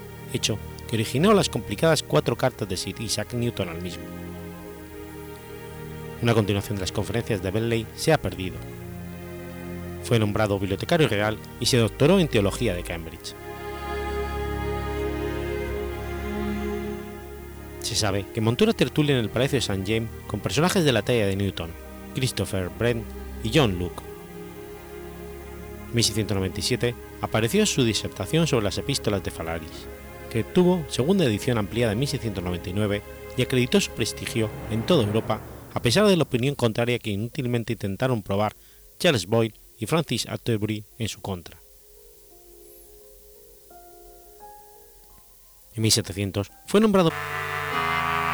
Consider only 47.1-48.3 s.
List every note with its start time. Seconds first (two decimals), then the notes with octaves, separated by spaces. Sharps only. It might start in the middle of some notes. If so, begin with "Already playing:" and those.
Already playing: F#2 D3
47.29 G4
47.70 E2 C#3 E3 G#4